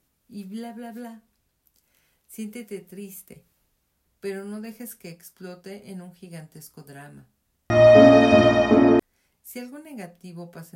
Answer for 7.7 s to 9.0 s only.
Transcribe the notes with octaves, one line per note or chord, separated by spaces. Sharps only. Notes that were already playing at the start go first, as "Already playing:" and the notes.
Already playing: A#1 A#2 F4 D#5
A#2 A3 C#4 F4
A#1
A#2 A3 C#4 F4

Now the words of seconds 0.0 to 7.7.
Y bla, bla, bla. Siéntete triste, pero no dejes que explote en un gigantesco drama.